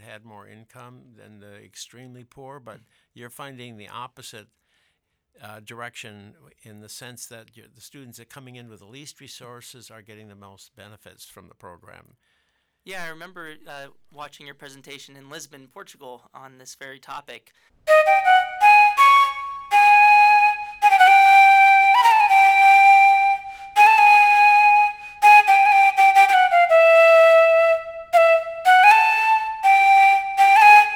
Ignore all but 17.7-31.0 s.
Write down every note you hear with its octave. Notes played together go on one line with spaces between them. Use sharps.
D#5
G5
F#5
G#5
C#6
G#5
G#5
G5
F#5
G5
B5
A#5
A5
G#5
G5
G#5
A5
G#5
G#5
G5
G#5
G5
G5
G5
G5
F#5
F5
E5
F5
E5
F#5
G#5
A5
G5
G5
A5
G#5